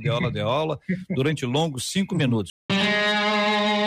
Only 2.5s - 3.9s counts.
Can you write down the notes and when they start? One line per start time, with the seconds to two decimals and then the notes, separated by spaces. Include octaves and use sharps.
2.70 G3
2.80 G#3